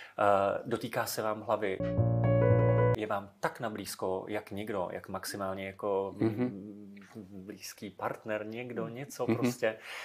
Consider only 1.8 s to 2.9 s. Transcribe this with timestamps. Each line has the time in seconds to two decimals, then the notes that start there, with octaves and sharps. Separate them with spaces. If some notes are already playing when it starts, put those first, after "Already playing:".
Already playing: A#1 C#5
1.97 A#2
2.24 A#1 C#5
2.41 B4
2.50 A#2
2.59 B4
2.69 C#5
2.78 B4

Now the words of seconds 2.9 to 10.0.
je vám tak nablízko, jak někdo, jak maximálně jako mm-hmm. blízký partner, někdo, něco mm-hmm. prostě.